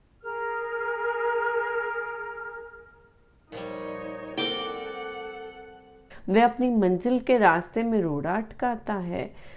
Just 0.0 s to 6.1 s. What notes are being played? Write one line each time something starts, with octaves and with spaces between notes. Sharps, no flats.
G#4 A#4 F6
A#2 F3 G3 D#4 C#5
C4 A4 A#4 D5 F#5 G5 D6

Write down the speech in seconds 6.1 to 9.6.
वह अपनी मंजिल के रास्ते में रोड़ा अटकाता है।